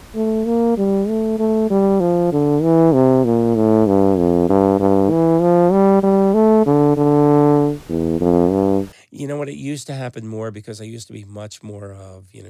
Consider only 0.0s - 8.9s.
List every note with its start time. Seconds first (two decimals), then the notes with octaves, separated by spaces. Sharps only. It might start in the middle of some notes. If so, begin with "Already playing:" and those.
0.15 A3
0.45 A#3
0.77 G3
1.08 A3
1.38 A3
1.70 G3
2.00 F3
2.32 D3
2.63 E3
2.94 C3
3.25 A#2
3.56 A2
3.87 G2
4.18 F2
4.49 G2
4.80 G2
5.10 E3
5.42 F3
5.72 G3
6.03 G3
6.34 A3
6.66 D3
6.97 D3
7.89 E2
8.20 F2
8.51 G2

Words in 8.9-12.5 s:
you know what? It used to happen more because I used to be much more of you know